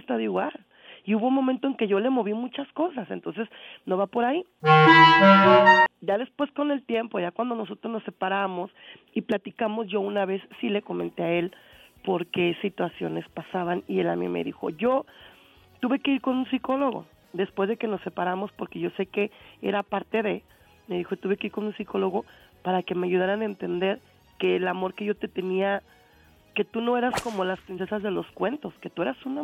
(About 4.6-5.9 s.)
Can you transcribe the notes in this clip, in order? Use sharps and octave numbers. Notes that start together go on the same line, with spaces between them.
D#3
E4
G3
B2
A#5